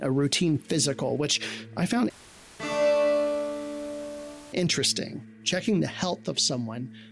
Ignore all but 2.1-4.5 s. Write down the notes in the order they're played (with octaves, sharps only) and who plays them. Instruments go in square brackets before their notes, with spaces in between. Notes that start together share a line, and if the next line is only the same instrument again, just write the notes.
[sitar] A3 D4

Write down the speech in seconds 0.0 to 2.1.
a routine physical, which I found